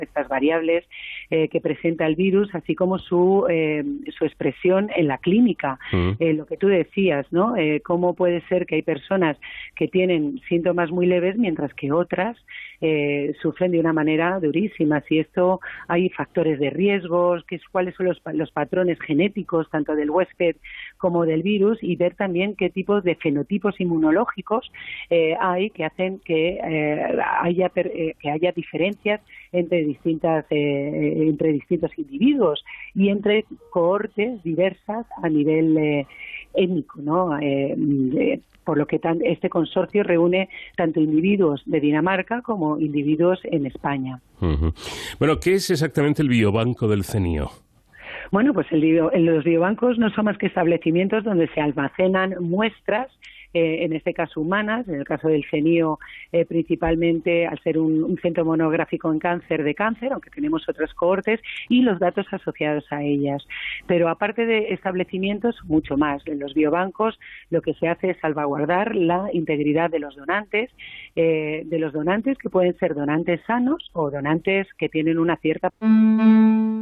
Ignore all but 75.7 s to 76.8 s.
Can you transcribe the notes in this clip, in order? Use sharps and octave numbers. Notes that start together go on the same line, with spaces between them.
A3
A3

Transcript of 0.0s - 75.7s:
Estas variables eh, que presenta el virus, así como su, eh, su expresión en la clínica. Mm. lo que tú decías, ¿no? cómo puede ser que hay personas que tienen síntomas muy leves mientras que otras sufren de una manera durísima. Si esto hay factores de riesgo riesgos, qué, cuáles son los, los patrones genéticos tanto del huésped como del virus y ver también qué tipos de fenotipos inmunológicos eh, hay que hacen que eh, haya eh, que haya diferencias entre distintas entre distintos individuos y entre cohortes diversas a nivel étnico, ¿no? por lo que este consorcio reúne tanto individuos de Dinamarca como individuos en España. Bueno, ¿qué es exactamente el biobanco del CENIO? Bueno, pues los biobancos no son más que establecimientos donde se almacenan muestras eh, en este caso humanas, en el caso del CENIO eh, principalmente al ser un, centro monográfico en cáncer de cáncer, aunque tenemos otras cohortes, y los datos asociados a ellas. Pero aparte de establecimientos, mucho más. En los biobancos lo que se hace es salvaguardar la integridad de los donantes, eh, de los donantes que pueden ser donantes sanos o donantes que tienen una cierta